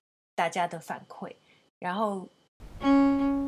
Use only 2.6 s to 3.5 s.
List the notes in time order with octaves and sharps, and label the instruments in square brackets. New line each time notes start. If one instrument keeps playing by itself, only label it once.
[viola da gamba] C#4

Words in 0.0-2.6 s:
大家的反馈。然后